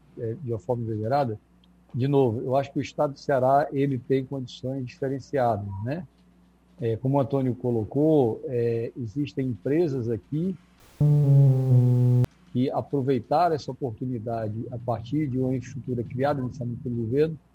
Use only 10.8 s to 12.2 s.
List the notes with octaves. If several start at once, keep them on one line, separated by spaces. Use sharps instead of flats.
D3
C#3
C3
B2